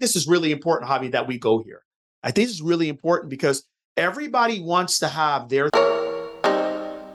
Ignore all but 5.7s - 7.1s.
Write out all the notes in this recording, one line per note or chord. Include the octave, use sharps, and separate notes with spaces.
E3 A#4 C#5
G3 C4 D#4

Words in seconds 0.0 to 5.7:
this is really important, Javi, that we go here. I think is really important because everybody wants to have their